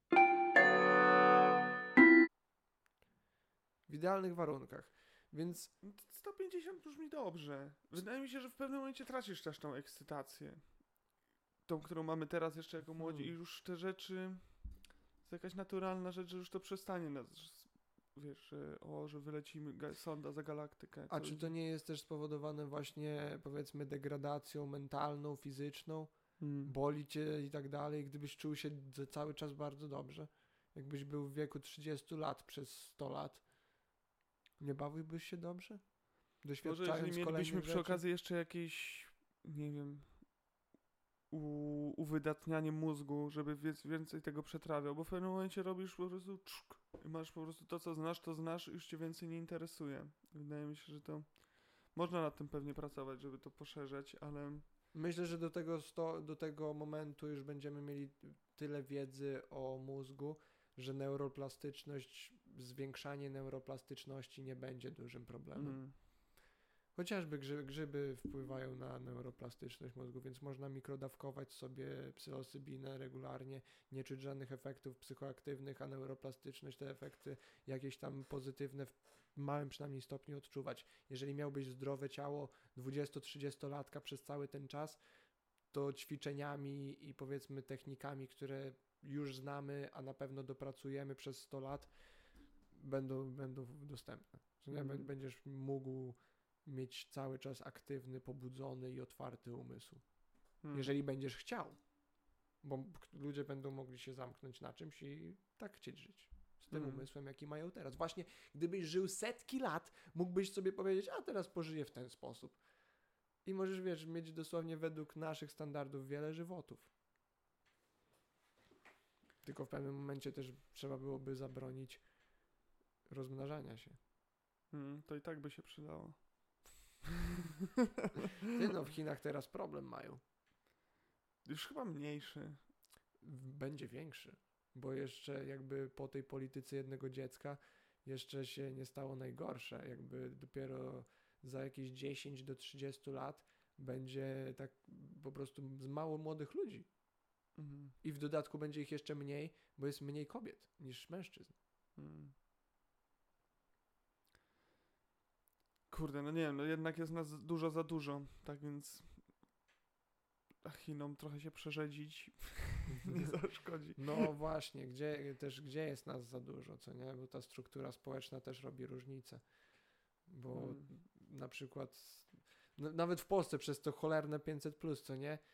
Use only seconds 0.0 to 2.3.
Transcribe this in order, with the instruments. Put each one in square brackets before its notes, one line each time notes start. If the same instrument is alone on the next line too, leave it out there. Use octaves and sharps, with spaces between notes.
[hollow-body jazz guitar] F4 G5
[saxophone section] D3 F#3 B3 [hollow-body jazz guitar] C#5 F5 [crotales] A6
[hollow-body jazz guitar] C4 E4 F4 [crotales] B6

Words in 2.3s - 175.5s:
W idealnych warunkach. Więc 150 brzmi dobrze. Wydaje mi się, że w pewnym momencie tracisz też tą ekscytację. Tą, którą mamy teraz jeszcze jako młodzi. I Hmm. już te rzeczy... To jakaś naturalna rzecz, że już to przestanie nas... Wiesz, że, o, że wylecimy sonda za galaktykę. A czy to nie jest też spowodowane właśnie, powiedzmy, degradacją mentalną, fizyczną? Mm. Boli cię i tak dalej, gdybyś czuł się cały czas bardzo dobrze? Jakbyś był w wieku 30 lat przez 100 lat, nie bawiłbyś się dobrze? Może Doświadczając jeżeli mielibyśmy przy okazji jeszcze jakieś, nie wiem, u, uwydatnianie mózgu, żeby więcej tego przetrawiał, bo w pewnym momencie robisz po prostu czuk i masz po prostu to, co znasz, to znasz i już cię więcej nie interesuje. Wydaje mi się, że to można nad tym pewnie pracować, żeby to poszerzać, ale Myślę, że do tego, sto, do tego momentu już będziemy mieli tyle wiedzy o mózgu, że neuroplastyczność, zwiększanie neuroplastyczności nie będzie dużym problemem. mm, Chociażby grzyby, grzyby wpływają na neuroplastyczność mózgu, więc można mikrodawkować sobie psylocybinę regularnie, nie czuć żadnych efektów psychoaktywnych, a neuroplastyczność, te efekty jakieś tam pozytywne w małym przynajmniej stopniu odczuwać. Jeżeli miałbyś zdrowe ciało 20-30-latka przez cały ten czas, to ćwiczeniami i powiedzmy technikami, które już znamy, a na pewno dopracujemy przez 100 lat, będą, będą dostępne. Że Mhm. będziesz mógł mieć cały czas aktywny, pobudzony i otwarty umysł. mm. Jeżeli będziesz chciał. Bo ludzie będą mogli się zamknąć na czymś i tak chcieć żyć. Z tym Mhm. umysłem, jaki mają teraz. Właśnie, gdybyś żył setki lat, mógłbyś sobie powiedzieć, a teraz pożyję w ten sposób. I możesz, wiesz, mieć dosłownie według naszych standardów wiele żywotów. Tylko w pewnym momencie też trzeba byłoby zabronić rozmnażania się. Mm, to i tak by się przydało. Ty no, w Chinach teraz problem mają. Już chyba mniejszy. będzie większy, bo jeszcze jakby po tej polityce jednego dziecka jeszcze się nie stało najgorsze, jakby dopiero za jakieś 10 do 30 lat będzie tak po prostu z mało młodych ludzi Mhm. i w dodatku będzie ich jeszcze mniej, bo jest mniej kobiet niż mężczyzn. Mm. Kurde, no nie wiem, no jednak jest nas dużo za dużo, tak więc Chinom trochę się przerzedzić nie zaszkodzi. No właśnie, gdzie też gdzie jest nas za dużo, co nie? Bo ta struktura społeczna też robi różnicę. Bo Mm. na przykład no, nawet w Polsce przez to cholerne 500 plus, co nie?